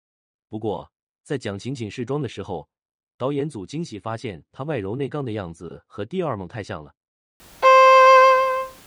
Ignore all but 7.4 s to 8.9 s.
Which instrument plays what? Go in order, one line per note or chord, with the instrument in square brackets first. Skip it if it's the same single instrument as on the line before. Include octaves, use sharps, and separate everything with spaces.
[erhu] C5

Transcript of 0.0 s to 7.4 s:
不过在蒋勤勤试妆的时候。导演组惊喜发现，他外柔内刚的样子和第二梦太像了。